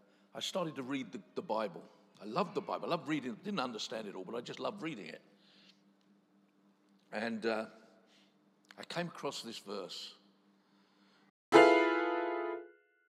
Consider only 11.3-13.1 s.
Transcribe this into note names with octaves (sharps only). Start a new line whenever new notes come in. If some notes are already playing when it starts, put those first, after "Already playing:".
E4 F4 G#4 A4 B4 F5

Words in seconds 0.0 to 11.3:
I started to read the, the Bible. I loved the Bible. I loved reading it. Didn't understand it all, but I just loved reading it. And uh, I came across this verse